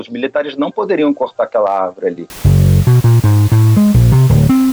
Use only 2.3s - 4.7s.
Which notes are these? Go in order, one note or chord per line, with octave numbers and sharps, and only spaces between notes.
F#1
B2
A#2
G#2
A2
G#3
A#1
C3
D1
C4